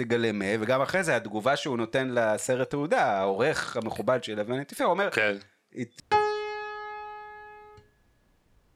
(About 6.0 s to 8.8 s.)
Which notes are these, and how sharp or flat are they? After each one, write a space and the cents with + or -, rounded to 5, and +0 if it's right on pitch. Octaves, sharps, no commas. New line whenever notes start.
G#4 +20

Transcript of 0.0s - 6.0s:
יגלמה, וגם אחרי זה התגובה שהוא נותן לסרט תעודה, העורך המכובד של הוואניטי פייר, אומר, כן. It,